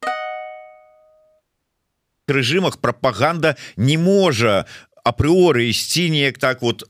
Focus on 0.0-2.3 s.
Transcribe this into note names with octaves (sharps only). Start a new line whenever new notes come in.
D#5 F#5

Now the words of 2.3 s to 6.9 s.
режимах пропаганда не можа апрыоры ісці неяк так вот